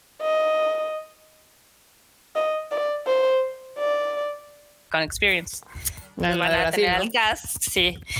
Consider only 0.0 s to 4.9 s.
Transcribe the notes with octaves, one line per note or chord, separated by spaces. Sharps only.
D#5
D#5
D5
C5
D5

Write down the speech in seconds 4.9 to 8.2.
Con Experience. van a tener al cast, sí,